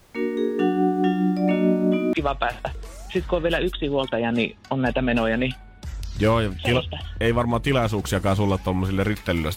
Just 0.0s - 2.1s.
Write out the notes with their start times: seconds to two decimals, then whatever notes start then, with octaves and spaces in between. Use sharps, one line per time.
0.15 A#3 D4 F#4 A#4
0.37 G#4
0.59 F#3 D4 F#4 F#5
1.04 F#3 D4 F4
1.37 D5
1.48 F#3 A#3 D4 F#4 D#5
1.92 B3 D#4 F#4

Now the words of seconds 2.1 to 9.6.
kiva päästä. Sitten kun on vielä yksi huoltaja, niin on näitä menoja, niin Joo, ja Sellaista. ei varmaan tilaisuuksiakaan sulla tommosille rittelyille